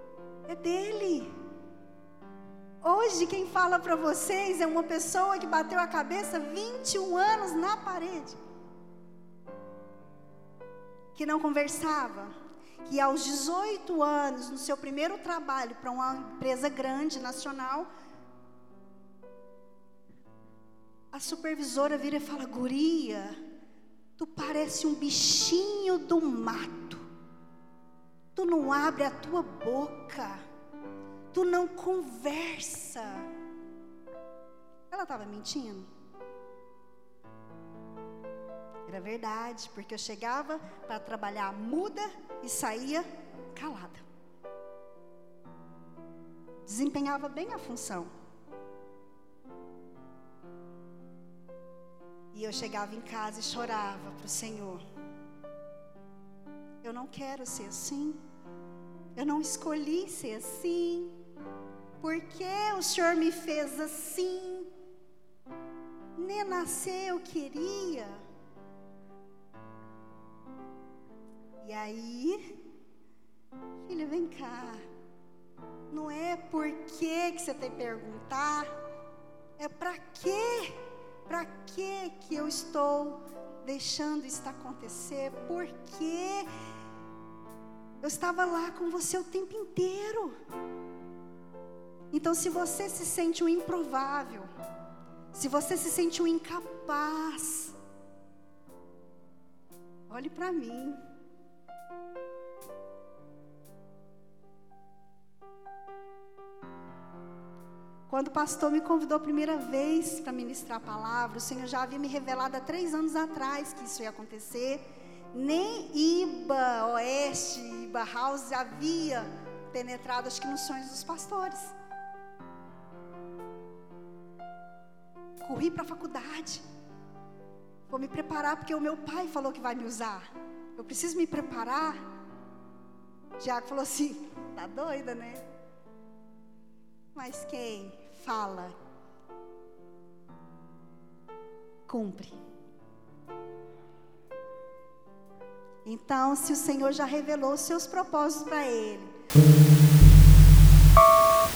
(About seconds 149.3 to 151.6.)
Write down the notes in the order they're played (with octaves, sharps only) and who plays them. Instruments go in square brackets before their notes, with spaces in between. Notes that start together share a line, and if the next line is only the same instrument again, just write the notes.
[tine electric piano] D3 D#3
[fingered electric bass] F1
[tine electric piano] E5 C#6 D6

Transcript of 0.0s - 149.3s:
É dele. Hoje quem fala para vocês é uma pessoa que bateu a cabeça 21 anos na parede. Que não conversava, que aos 18 anos, no seu primeiro trabalho para uma empresa grande nacional, a supervisora vira e fala: "Guria, tu parece um bichinho do mato. Tu não abre a tua boca." Tu não conversa. Ela estava mentindo. Era verdade, porque eu chegava para trabalhar muda e saía calada. Desempenhava bem a função. E eu chegava em casa e chorava para o Senhor. Eu não quero ser assim. Eu não escolhi ser assim. Por que o Senhor me fez assim? Nem nascer eu queria. E aí, filha, vem cá. Não é por que que você tem que perguntar, é para quê? Para que que eu estou deixando isso acontecer? Por que eu estava lá com você o tempo inteiro? Então, se você se sente um improvável, se você se sente um incapaz, olhe para mim. Quando o pastor me convidou a primeira vez para ministrar a palavra, o Senhor já havia me revelado há três anos atrás que isso ia acontecer. Nem Iba Oeste, Iba House havia penetrado, acho que nos sonhos dos pastores. corri para a faculdade. Vou me preparar porque o meu pai falou que vai me usar. Eu preciso me preparar. Tiago falou assim: tá doida, né? Mas quem fala, cumpre. Então, se o Senhor já revelou os seus propósitos para ele,